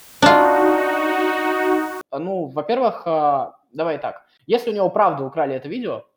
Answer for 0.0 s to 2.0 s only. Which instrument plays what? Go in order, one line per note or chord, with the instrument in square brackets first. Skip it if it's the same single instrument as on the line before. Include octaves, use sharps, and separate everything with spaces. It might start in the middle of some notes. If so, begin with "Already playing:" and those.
[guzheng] D4 F4 [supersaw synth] D#4 F#4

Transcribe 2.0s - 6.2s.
Ну, во-первых, а, давай так. Если у него правда украли это видео,